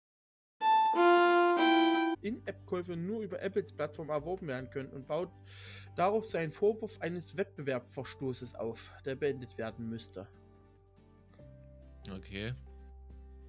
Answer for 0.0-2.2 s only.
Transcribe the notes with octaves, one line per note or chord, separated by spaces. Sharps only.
A5
F4
E4 G5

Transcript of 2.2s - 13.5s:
In-App-Käufe nur über Apples Plattform erworben werden können und baut darauf seinen Vorwurf eines Wettbewerbsverstoßes auf, der beendet werden müsste. Okay.